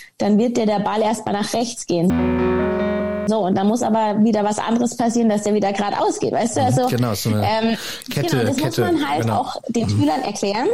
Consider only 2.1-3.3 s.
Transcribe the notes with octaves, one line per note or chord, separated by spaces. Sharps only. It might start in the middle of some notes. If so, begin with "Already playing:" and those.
Already playing: E2 B3
F#3
F#3
G#3
G#3
G#3